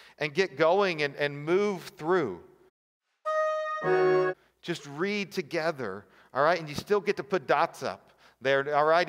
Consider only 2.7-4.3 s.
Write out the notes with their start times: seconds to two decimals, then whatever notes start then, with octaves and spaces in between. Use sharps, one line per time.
3.25 D#5
3.83 D#3 F#4 C#5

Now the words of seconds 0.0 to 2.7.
and get going and, and move through.